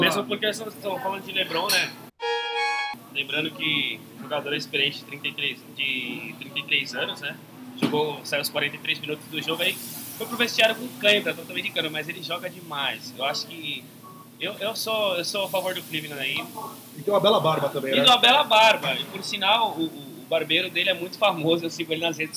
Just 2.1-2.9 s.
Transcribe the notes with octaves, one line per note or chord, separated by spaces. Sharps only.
A#4 G#5
G#5 C#6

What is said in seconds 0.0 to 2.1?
Mesmo porque estamos falando de LeBron, né?